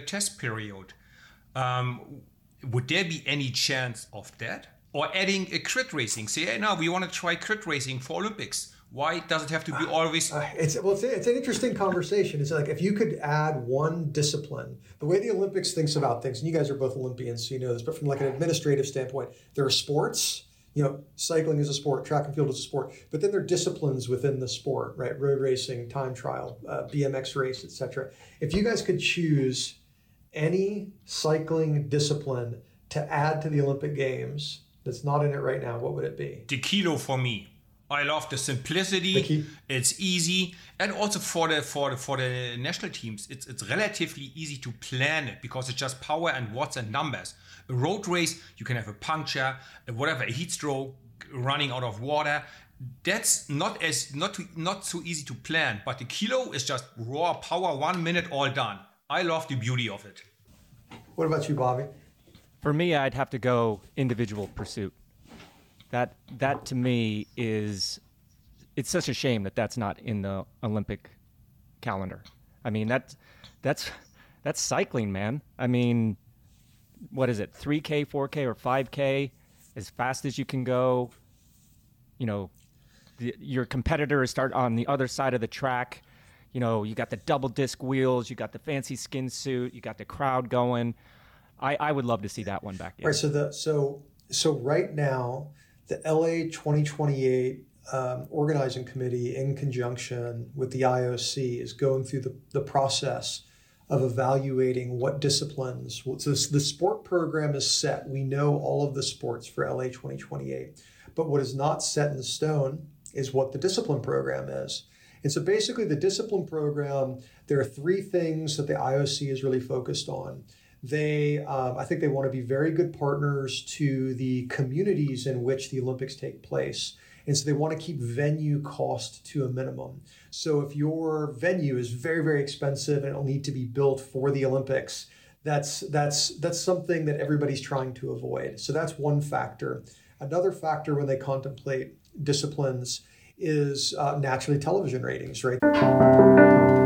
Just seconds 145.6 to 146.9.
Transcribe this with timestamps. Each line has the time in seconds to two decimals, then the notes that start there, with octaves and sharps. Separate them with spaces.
145.62 D4
145.82 C3
146.00 C3
146.19 G3
146.37 D4
146.57 C3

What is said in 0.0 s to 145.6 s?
test period. Um, would there be any chance of that? Or adding a crit racing. Say, hey, now we want to try crit racing for Olympics. Why does it have to be always? Uh, it's well, it's, it's an interesting conversation. It's like if you could add one discipline, the way the Olympics thinks about things, and you guys are both Olympians, so you know this. But from like an administrative standpoint, there are sports. You know, cycling is a sport, track and field is a sport, but then there are disciplines within the sport, right? Road racing, time trial, uh, BMX race, etc. If you guys could choose any cycling discipline to add to the Olympic Games that's not in it right now, what would it be? The kilo for me. I love the simplicity. The it's easy, and also for the for the for the national teams, it's it's relatively easy to plan it because it's just power and watts and numbers. A road race, you can have a puncture, whatever, a heat stroke, running out of water. That's not as not to, not so easy to plan. But the kilo is just raw power, one minute, all done. I love the beauty of it. What about you, Bobby? For me, I'd have to go individual pursuit. That that to me is it's such a shame that that's not in the Olympic calendar. I mean that that's that's cycling, man. I mean, what is it? 3K, 4K, or 5K, as fast as you can go. You know, the, your competitors start on the other side of the track. You know, you got the double disc wheels, you got the fancy skin suit, you got the crowd going. I, I would love to see that one back. Right. So the so so right now the LA 2028 um, organizing committee, in conjunction with the IOC, is going through the, the process of evaluating what disciplines. So the sport program is set. We know all of the sports for LA 2028. But what is not set in stone is what the discipline program is. And so basically, the discipline program, there are three things that the IOC is really focused on. They, um, I think, they want to be very good partners to the communities in which the Olympics take place. And so they want to keep venue cost to a minimum. So if your venue is very, very expensive and it'll need to be built for the Olympics, that's that's that's something that everybody's trying to avoid. So that's one factor. Another factor when they contemplate disciplines is uh, naturally television ratings, right?